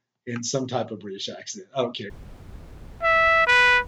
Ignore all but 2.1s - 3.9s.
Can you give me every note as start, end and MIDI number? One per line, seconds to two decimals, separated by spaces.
3.03 3.46 76
3.47 3.79 71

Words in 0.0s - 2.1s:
in some type of British accent. I don't care.